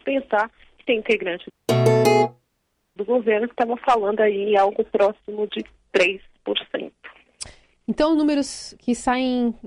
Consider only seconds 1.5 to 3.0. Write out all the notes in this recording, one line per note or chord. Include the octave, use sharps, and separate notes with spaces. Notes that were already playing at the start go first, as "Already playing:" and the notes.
B2 A3
A4
G#4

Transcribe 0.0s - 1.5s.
pensar que tem integrante